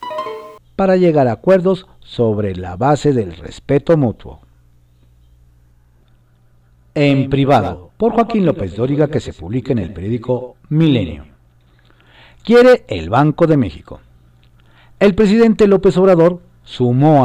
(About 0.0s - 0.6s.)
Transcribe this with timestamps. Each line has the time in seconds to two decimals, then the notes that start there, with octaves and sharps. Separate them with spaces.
0.03 B5
0.10 D#5
0.18 C6
0.26 A4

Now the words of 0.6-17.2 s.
para llegar a acuerdos sobre la base del respeto mutuo. En privado por Joaquín López Dóriga que se publica en el periódico Milenio. Quiere el Banco de México. El presidente López Obrador sumó